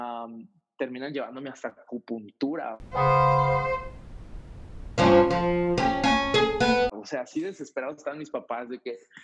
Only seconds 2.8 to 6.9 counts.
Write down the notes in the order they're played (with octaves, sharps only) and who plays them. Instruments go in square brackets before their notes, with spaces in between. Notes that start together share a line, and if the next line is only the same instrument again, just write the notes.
[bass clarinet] C#3 [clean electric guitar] B3 [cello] C5 [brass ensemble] F5
[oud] G2 F3 C#4
F3
C#4 G4
C#4
G#4
B3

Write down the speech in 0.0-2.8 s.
terminan llevándome hasta acupuntura.